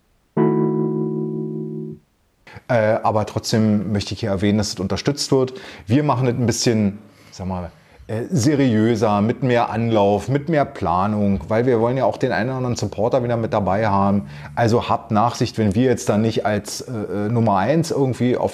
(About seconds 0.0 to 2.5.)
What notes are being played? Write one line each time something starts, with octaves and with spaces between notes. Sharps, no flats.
D#3 A3 D#4 E4 F#4 B5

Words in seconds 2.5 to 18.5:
Äh, aber trotzdem möchte ich hier erwähnen, dass es unterstützt wird. Wir machen es ein bisschen, sag mal, seriöser, mit mehr Anlauf, mit mehr Planung, weil wir wollen ja auch den einen oder anderen Supporter wieder mit dabei haben. Also habt Nachsicht, wenn wir jetzt da nicht als äh, äh Nummer eins irgendwie auf